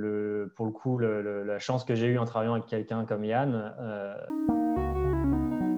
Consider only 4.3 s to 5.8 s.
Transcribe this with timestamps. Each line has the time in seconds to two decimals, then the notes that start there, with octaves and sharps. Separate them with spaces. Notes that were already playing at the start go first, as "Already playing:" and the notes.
Already playing: C#4 D#4
4.49 A#3
4.76 C#2 F#4
4.95 F#4
5.04 C#3
5.13 E4
5.24 C#4
5.32 B3 D#4
5.51 D#4
5.60 F#3